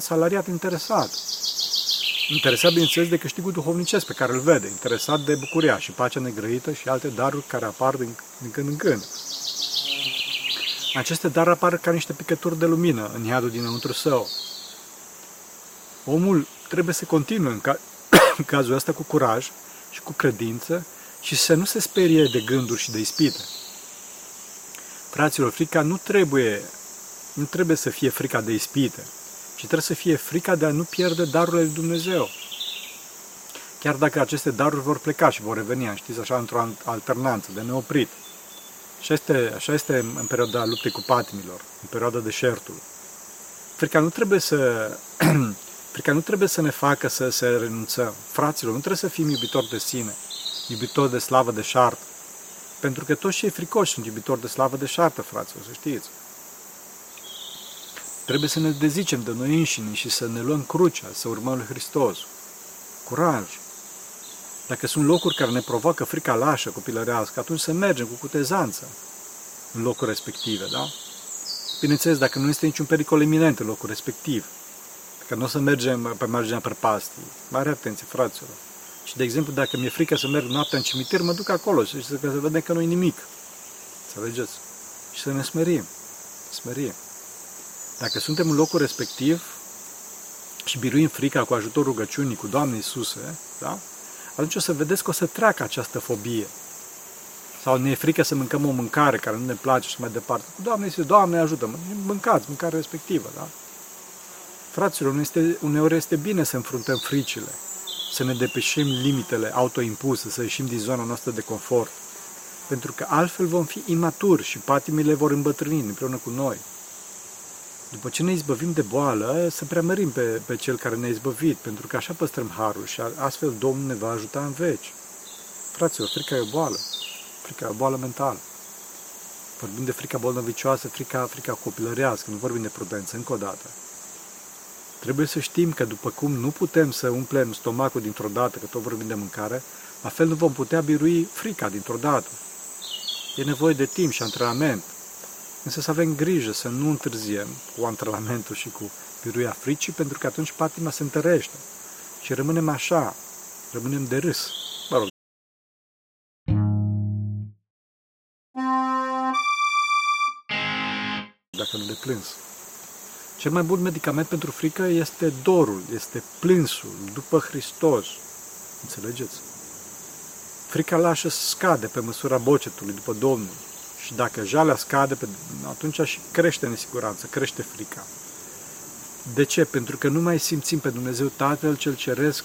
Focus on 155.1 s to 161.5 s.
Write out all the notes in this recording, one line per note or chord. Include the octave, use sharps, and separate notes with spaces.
G#2 F3
C4
D6
G#3 C4